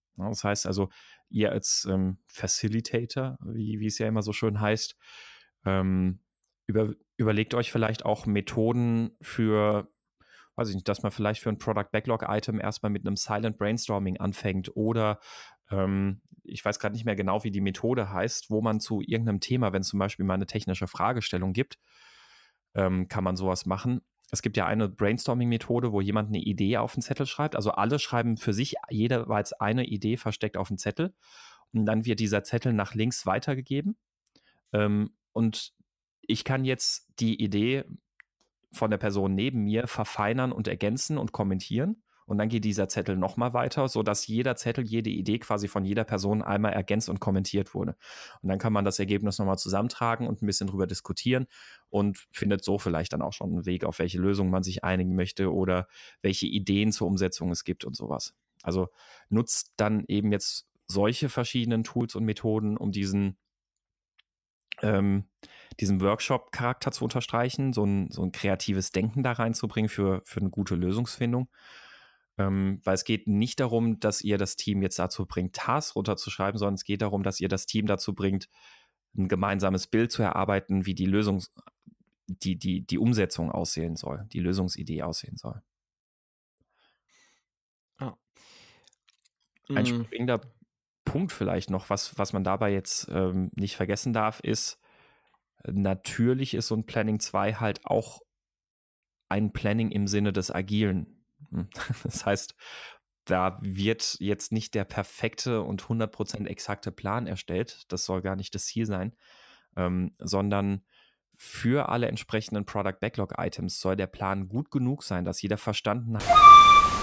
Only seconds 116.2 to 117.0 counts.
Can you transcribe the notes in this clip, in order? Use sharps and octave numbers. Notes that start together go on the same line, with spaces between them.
F5
D#6
D6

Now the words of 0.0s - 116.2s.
Ja, das heißt also, ihr als ähm, Facilitator, wie, wie es ja immer so schön heißt, ähm, über, überlegt euch vielleicht auch Methoden für, weiß ich nicht, dass man vielleicht für ein Product Backlog Item erstmal mit einem Silent Brainstorming anfängt oder ähm, ich weiß gerade nicht mehr genau, wie die Methode heißt, wo man zu irgendeinem Thema, wenn es zum Beispiel mal eine technische Fragestellung gibt, ähm, kann man sowas machen. Es gibt ja eine Brainstorming-Methode, wo jemand eine Idee auf den Zettel schreibt. Also alle schreiben für sich jeweils eine Idee versteckt auf den Zettel. Und dann wird dieser Zettel nach links weitergegeben. Ähm, und ich kann jetzt die Idee von der Person neben mir verfeinern und ergänzen und kommentieren. Und dann geht dieser Zettel nochmal weiter, so dass jeder Zettel, jede Idee quasi von jeder Person einmal ergänzt und kommentiert wurde. Und dann kann man das Ergebnis nochmal zusammentragen und ein bisschen drüber diskutieren und findet so vielleicht dann auch schon einen Weg, auf welche Lösung man sich einigen möchte oder welche Ideen zur Umsetzung es gibt und sowas. Also nutzt dann eben jetzt solche verschiedenen Tools und Methoden, um diesen ähm, diesen Workshop-Charakter zu unterstreichen, so ein, so ein kreatives Denken da reinzubringen für, für eine gute Lösungsfindung. Ähm, weil es geht nicht darum, dass ihr das Team jetzt dazu bringt, Tasks runterzuschreiben, sondern es geht darum, dass ihr das Team dazu bringt, ein gemeinsames Bild zu erarbeiten, wie die Lösung, die, die, die Umsetzung aussehen soll, die Lösungsidee aussehen soll. Ah. Ein Mm, springender Punkt vielleicht noch, was, was man dabei jetzt ähm, nicht vergessen darf, ist, natürlich ist so ein Planning 2 halt auch ein Planning im Sinne des Agilen. Hm. Das heißt, da wird jetzt nicht der perfekte und 100% exakte Plan erstellt. Das soll gar nicht das Ziel sein, ähm, sondern für alle entsprechenden Product Backlog Items soll der Plan gut genug sein, dass jeder verstanden